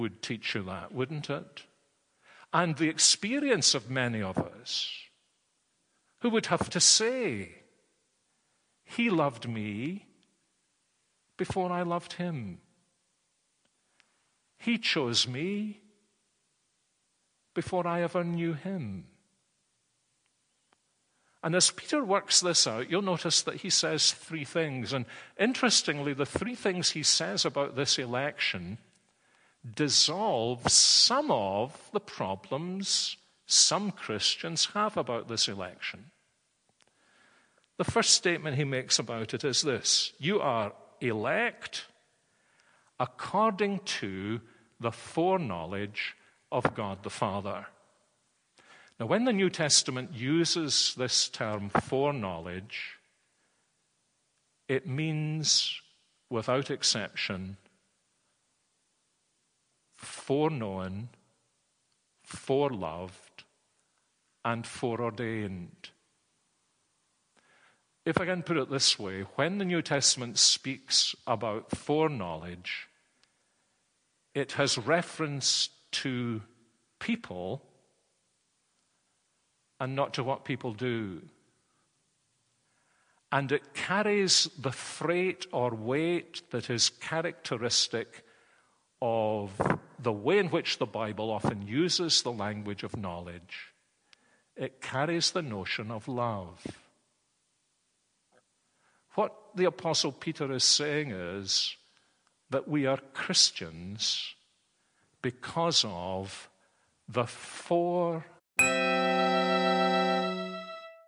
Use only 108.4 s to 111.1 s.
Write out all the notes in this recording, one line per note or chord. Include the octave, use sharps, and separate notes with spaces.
F#3 C4 E5 G5 E6 D#7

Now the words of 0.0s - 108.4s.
would teach you that, wouldn't it? And the experience of many of us who would have to say, He loved me before I loved him. He chose me before I ever knew him. And as Peter works this out, you'll notice that he says three things. And interestingly, the three things he says about this election dissolve some of the problems some Christians have about this election. The first statement he makes about it is this You are elect according to the foreknowledge of God the Father. Now, when the New Testament uses this term foreknowledge, it means, without exception, foreknown, foreloved, and foreordained. If I can put it this way, when the New Testament speaks about foreknowledge, it has reference to people and not to what people do. And it carries the freight or weight that is characteristic of the way in which the Bible often uses the language of knowledge. It carries the notion of love. What the Apostle Peter is saying is that we are Christians because of the fore